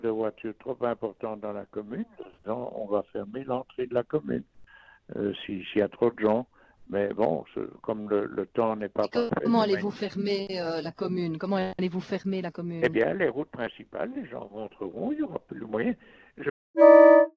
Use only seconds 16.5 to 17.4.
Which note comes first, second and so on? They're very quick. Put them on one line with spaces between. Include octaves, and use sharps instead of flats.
E4 D5 D#4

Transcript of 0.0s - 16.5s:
de voitures trop important dans la commune, on va fermer l'entrée de la commune euh, si- s'il y a trop de gens. Mais bon, comme le, le temps n'est pas parfait. Comment de allez-vous fermer euh, la commune? Comment allez-vous fermer la commune? Eh bien, les routes principales, les gens rentreront, il y aura plus de moyens. Je